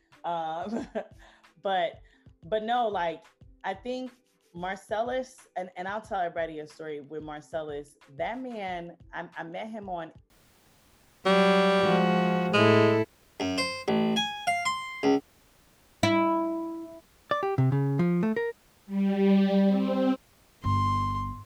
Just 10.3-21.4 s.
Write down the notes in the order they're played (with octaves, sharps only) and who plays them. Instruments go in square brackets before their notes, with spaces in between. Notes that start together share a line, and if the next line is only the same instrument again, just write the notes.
[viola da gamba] F#3 [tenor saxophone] G3
[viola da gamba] F3 G#3 F#4
[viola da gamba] A2 E4 A4 [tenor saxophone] G#3
[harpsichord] F#2
C5
A1
G#5
F5
C6
C#2
[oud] E4
[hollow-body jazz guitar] D5
G4
C3
C#3
F3
A3
A#4
[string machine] G3
C4
[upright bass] G1 [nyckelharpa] C6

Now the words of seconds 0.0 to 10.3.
Um, but but no, like I think Marcellus, and, and I'll tell everybody a story with Marcellus. That man, I, I met him on